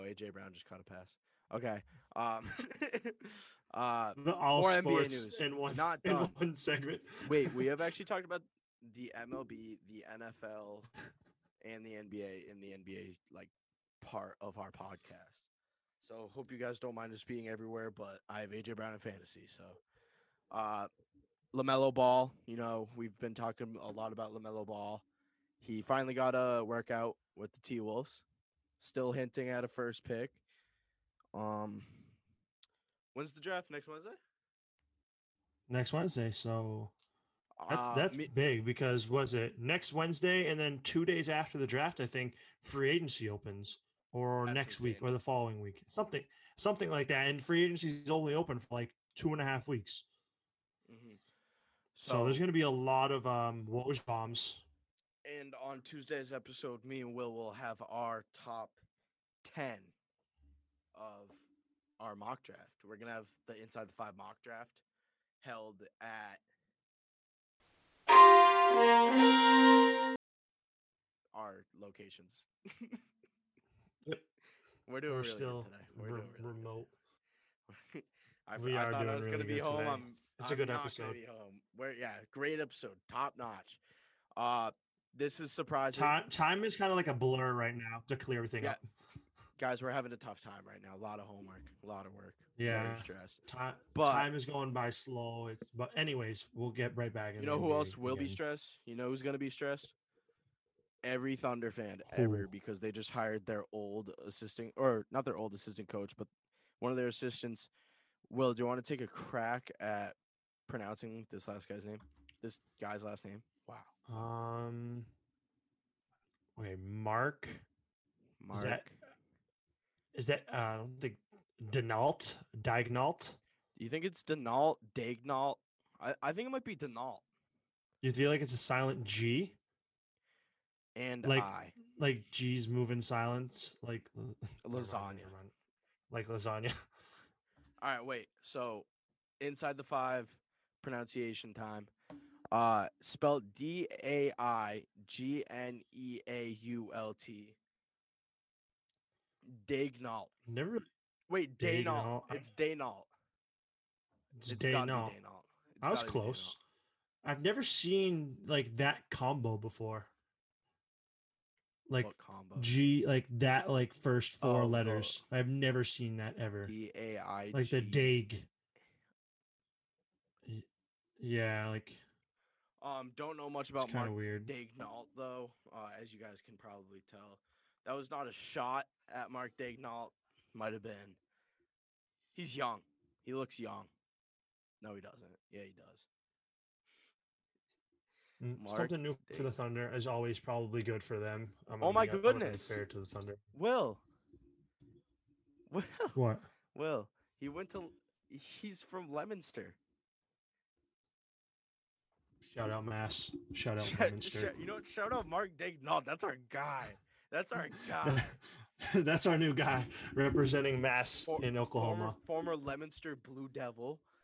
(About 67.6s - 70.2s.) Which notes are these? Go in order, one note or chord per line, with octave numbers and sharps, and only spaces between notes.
F4 G4 A#5 C6
A#3
C4 A#4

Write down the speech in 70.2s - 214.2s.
our locations. Yep. We're doing We're really still good today. We're re- doing really good. remote. I, We I are thought I was going to really be good home. today. I'm, It's a I'm good not gonna episode. Be home. We're, yeah, great episode, top notch. Uh, this is surprising. Time time is kind of like a blur right now to clear everything Yeah. up. Guys, we're having a tough time right now. A lot of homework, a lot of work. Yeah. stressed. Time But- time is going by slow. It's but anyways, we'll get right back. You know who else will be stressed? You know who's going to be stressed? Every Thunder fan ever because they just hired their old assistant, or not their old assistant coach, but one of their assistants. Will, do you want to take a crack at pronouncing this last guy's name? This guy's last name? Wow. Um. Okay, Mark. Mark. Is that is that uh, I don't think Denault Diagnalt? you think it's Denault, Dagnalt? I, I think it might be Denault You feel like it's a silent G, and Like I. like G's move in silence, like Lasagna. mind. like lasagna. All right, wait. So, inside the five pronunciation time. Uh, spelled D A I G N E A U L T. Dagnalt. Never. Wait, Daynalt. Dagnalt. It's Daynalt. It's It's gotta be Daynalt. Daynalt. It's I was close. I've never seen like that combo before. Like? G, like that, like first four Oh, oh. letters. I've never seen that ever. D A I. like the Dag. Yeah, like Um, don't know much about Mark weird. Dagnalt though, uh, as you guys can probably tell. That was not a shot at Mark Dagnalt. Might have been. He's young. He looks young. No, he doesn't. Yeah, he does. Mm, Mark Something new for the Thunder is always probably good for them. I'm Oh my be- I'm gonna be goodness. Fair to the Thunder. Will. Will. What? Will. He went to. He's from Leominster. Shout out Mass. Shout out Shout- Leominster. you know what? Shout out Mark Dagnalt. That's our guy. That's our guy. That's our new guy representing Mass For- in Oklahoma. Former, former Leominster Blue Devil.